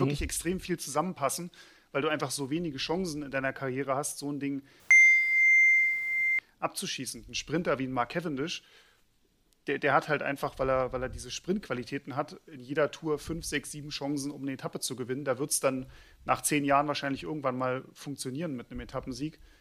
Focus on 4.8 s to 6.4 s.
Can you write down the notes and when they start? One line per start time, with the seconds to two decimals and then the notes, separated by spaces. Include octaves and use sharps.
4.91 C7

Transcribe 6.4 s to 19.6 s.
abzuschießen. Ein Sprinter wie ein Mark Cavendish, der, der hat halt einfach, weil er, weil er diese Sprintqualitäten hat, in jeder Tour fünf, sechs, sieben Chancen, um eine Etappe zu gewinnen. Da wird es dann nach zehn Jahren wahrscheinlich irgendwann mal funktionieren mit einem Etappensieg.